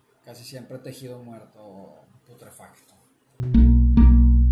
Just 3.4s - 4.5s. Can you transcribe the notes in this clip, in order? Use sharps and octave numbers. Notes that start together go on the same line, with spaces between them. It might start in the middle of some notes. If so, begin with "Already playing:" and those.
Already playing: B2
B1 A#3
B1 A#3